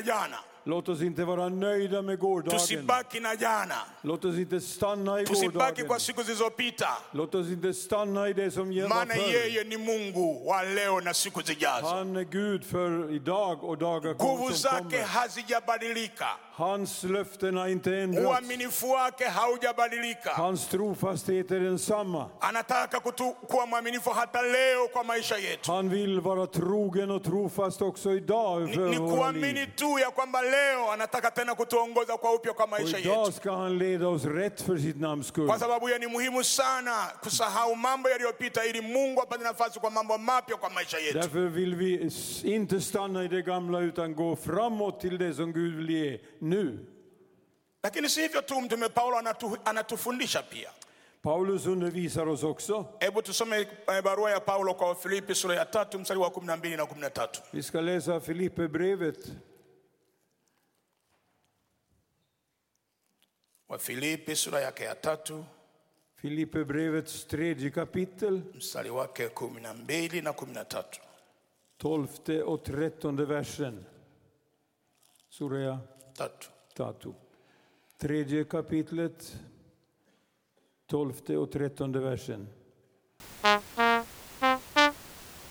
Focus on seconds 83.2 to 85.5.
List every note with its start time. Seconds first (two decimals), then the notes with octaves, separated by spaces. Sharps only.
83.44 G#3
83.78 A#3
84.43 C4
84.76 D4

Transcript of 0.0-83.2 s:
jana. Låt oss inte vara nöjda med gårdagen. tusibaki na jana. Låt oss inte stanna i tusibaki gårdagen. kwa siku zilizopita. Låt oss inte stanna i det som var maana yeye ni mungu wa leo na siku zijazo. Han är Gud för idag och dagar nguvu zake hazijabadilika Hans löften har inte ändrats. uaminifu wake haujabadilika Hans trofasthet är densamma. anataka kutu, kuwa mwaminifu hata leo kwa maisha yetu Han vill vara trogen och trofast också idag för ni våra kuamini liv. tu ya kwamba leo anataka tena kutuongoza kwa upya kwa Och maisha idag ska han leda oss rätt för sitt namns skull. kwa sababu hiyo ni muhimu sana kusahau mambo yaliyopita ili mungu apate nafasi kwa mambo mapya kwa maisha yetu Därför vill vi inte stanna i det gamla utan gå framåt till det som Gud vill ge nu. lakini si hivyo tu mtume paulo anatu, anatufundisha pia Paulus undervisar oss också. hebu tusome eh, barua ya paulo kwa wafilipi sura ya tatu mstari wa 12 na 13 Vi ska läsa Filipperbrevet, wafilipi sura yake ya tatu Filipperbrevets tredje kapitel, mstari wake 12 na 13 tolfte och trettonde versen. Surja tatu Tatu. Tredje kapitlet, tolfte och trettonde versen.